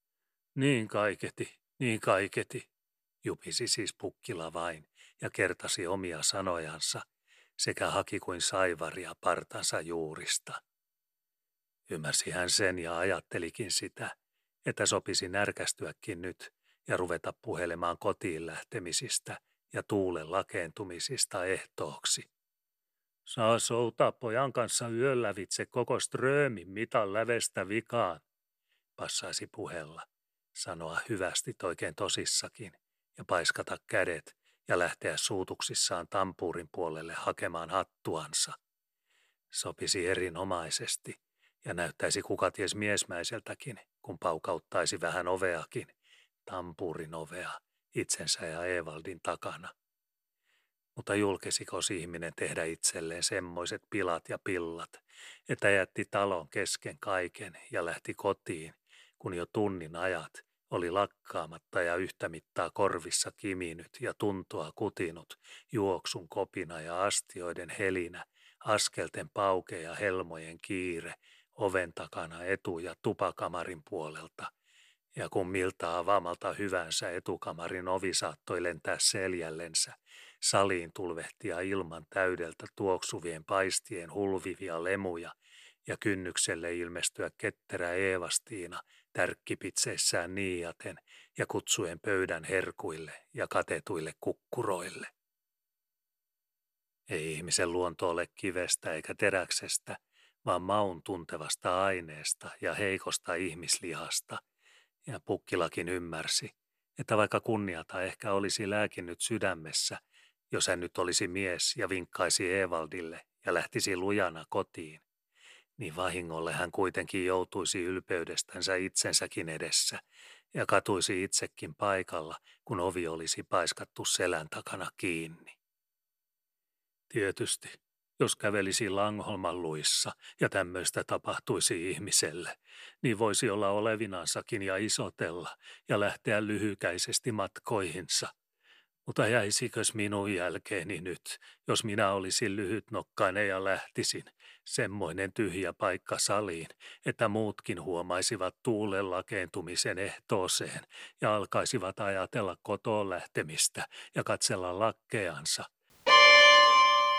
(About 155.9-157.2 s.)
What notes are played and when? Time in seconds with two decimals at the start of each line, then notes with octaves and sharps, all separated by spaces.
156.07 D5 C6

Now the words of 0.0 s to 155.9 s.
Niin kaiketi, niin kaiketi, jupisi siis pukkila vain ja kertasi omia sanojansa sekä haki kuin saivaria partansa juurista. Ymmärsi hän sen ja ajattelikin sitä, että sopisi närkästyäkin nyt ja ruveta puhelemaan kotiin lähtemisistä ja tuulen lakeentumisista ehtooksi. Saa soutaa pojan kanssa yöllävitse koko ströömin mitan lävestä vikaan, passaisi puhella, sanoa hyvästi oikein tosissakin ja paiskata kädet ja lähteä suutuksissaan tampuurin puolelle hakemaan hattuansa. Sopisi erinomaisesti ja näyttäisi kuka ties miesmäiseltäkin, kun paukauttaisi vähän oveakin, tampuurin ovea, itsensä ja Evaldin takana. Mutta julkisiko ihminen tehdä itselleen semmoiset pilat ja pillat, että jätti talon kesken kaiken ja lähti kotiin, kun jo tunnin ajat oli lakkaamatta ja yhtä mittaa korvissa kiminyt ja tuntoa kutinut, juoksun kopina ja astioiden helinä, askelten pauke ja helmojen kiire, oven takana etu- ja tupakamarin puolelta, Ja kun miltä avaamalta hyvänsä etukamarin ovi saattoi lentää seljällensä, saliin tulvehtia ilman täydeltä tuoksuvien paistien hulvivia lemuja ja kynnykselle ilmestyä ketterä Eevastiina tärkkipitseissään niiaten ja kutsuen pöydän herkuille ja katetuille kukkuroille. Ei ihmisen luonto ole kivestä eikä teräksestä, vaan maun tuntevasta aineesta ja heikosta ihmislihasta, ja pukkilakin ymmärsi, että vaikka kunniata ehkä olisi lääkinnyt sydämessä, jos hän nyt olisi mies ja vinkkaisi Evaldille ja lähtisi lujana kotiin, niin vahingolle hän kuitenkin joutuisi ylpeydestänsä itsensäkin edessä ja katuisi itsekin paikalla, kun ovi olisi paiskattu selän takana kiinni. Tietysti, jos kävelisi Langholman luissa ja tämmöistä tapahtuisi ihmiselle, niin voisi olla olevinansakin ja isotella ja lähteä lyhykäisesti matkoihinsa– mutta jäisikös minun jälkeeni nyt, jos minä olisin lyhytnokkainen ja lähtisin, semmoinen tyhjä paikka saliin, että muutkin huomaisivat tuulen lakeentumisen ehtooseen ja alkaisivat ajatella kotoon lähtemistä ja katsella lakkeansa,